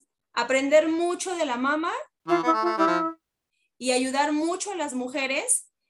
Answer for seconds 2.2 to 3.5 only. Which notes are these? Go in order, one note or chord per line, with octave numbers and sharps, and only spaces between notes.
E3 F4
B3 E4
A3
F4
A3
G3 E4
F3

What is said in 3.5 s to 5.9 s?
y ayudar mucho a las mujeres,